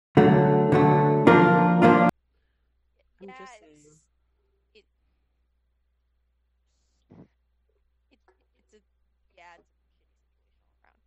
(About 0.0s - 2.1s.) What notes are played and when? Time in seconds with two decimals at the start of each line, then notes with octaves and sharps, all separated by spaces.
0.17 D3 F#3 A3
0.72 D3 F#3 A3
1.27 F3 A#3 D4 F4 A#4
1.82 F3 A#3 D4 F4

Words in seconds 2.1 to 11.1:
I'm yeah, just saying. it's, it, it, it's a yeah, it's a shitty situation all around.